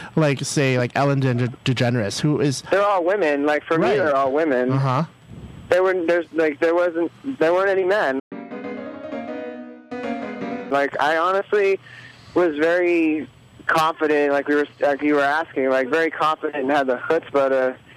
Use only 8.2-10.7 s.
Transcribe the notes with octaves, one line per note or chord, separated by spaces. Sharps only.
G3 A#3
G#3 B3
G#3 B3
C#4
D#4
C#4
D#4
A#3 C#4
B3 D#4
B3
A#3 C#4
G#3 B3
G3 A#3
B3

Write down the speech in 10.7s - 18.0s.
Like I honestly was very confident. Like we were like you were asking, like very confident and had the chutzpah to,